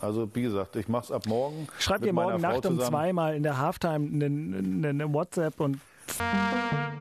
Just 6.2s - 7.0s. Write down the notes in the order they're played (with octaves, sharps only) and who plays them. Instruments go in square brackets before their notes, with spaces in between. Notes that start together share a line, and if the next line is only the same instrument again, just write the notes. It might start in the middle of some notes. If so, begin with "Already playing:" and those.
Already playing: [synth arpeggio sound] F#2 [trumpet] A#3
[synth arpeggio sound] G3
B3
D3